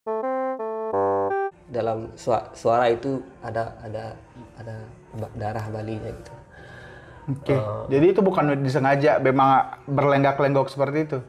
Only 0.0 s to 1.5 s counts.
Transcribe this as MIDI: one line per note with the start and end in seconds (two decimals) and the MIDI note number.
0.07 0.20 57
0.23 0.53 60
0.59 0.90 57
0.93 1.29 43
1.30 1.48 67